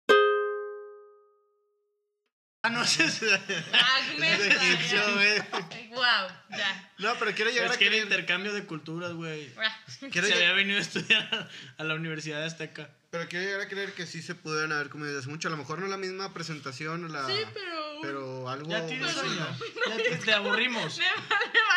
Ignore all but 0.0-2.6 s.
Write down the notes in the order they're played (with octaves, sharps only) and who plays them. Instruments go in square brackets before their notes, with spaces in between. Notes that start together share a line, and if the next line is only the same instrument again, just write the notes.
[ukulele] G#4 C5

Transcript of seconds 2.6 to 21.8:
Ah, no, ese es. Agme. Es egipcio, güey. Wow, ya. No, pero quiero llegar Es a que era intercambio de culturas, güey. Ah, Se lleg- había venido a estudiar a- a la Universidad de Azteca. Pero quiero llegar a creer que sí se pudieron haber comido desde hace mucho. A lo mejor no la misma presentación, la... Sí, pero. pero algo... Ya tienes más sueño. allá. Ya te, te aburrimos. Me, vale, me